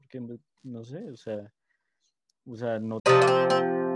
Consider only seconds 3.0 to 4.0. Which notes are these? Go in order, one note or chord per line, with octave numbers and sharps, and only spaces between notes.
C3 F3 D#4
A#3
C4
C4